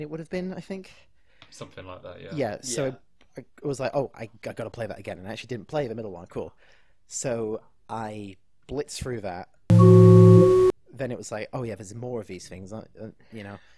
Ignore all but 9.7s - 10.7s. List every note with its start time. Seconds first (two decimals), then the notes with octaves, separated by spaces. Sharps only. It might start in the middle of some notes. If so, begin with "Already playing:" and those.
Already playing: A2 F3
9.80 F#4